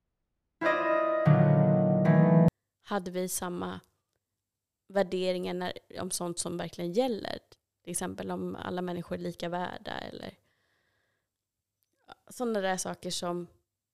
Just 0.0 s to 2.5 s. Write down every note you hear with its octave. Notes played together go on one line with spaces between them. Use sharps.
E4 F4 C5 D5 D#5
A#2 D3 D#3 F#3
D#3 E3 A3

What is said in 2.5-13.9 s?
Hade vi samma värderingar när, om sånt som verkligen gäller? Till exempel om alla människor är lika värda eller sådana där saker som